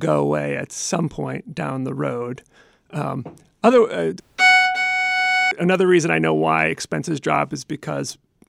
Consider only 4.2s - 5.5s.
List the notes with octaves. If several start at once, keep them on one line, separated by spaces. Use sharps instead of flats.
F#5
F#5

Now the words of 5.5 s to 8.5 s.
another reason I know why expenses drop is because